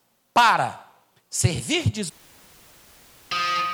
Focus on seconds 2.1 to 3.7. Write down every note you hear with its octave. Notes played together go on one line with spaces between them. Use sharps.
F3 D#6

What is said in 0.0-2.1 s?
para servirdes